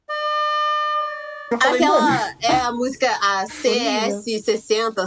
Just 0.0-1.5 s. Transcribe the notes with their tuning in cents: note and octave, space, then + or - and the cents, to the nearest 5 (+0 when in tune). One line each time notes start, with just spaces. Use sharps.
D5 +45
D5 -25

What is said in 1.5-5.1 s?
Eu falei, mano. Aquela é a música a CS60,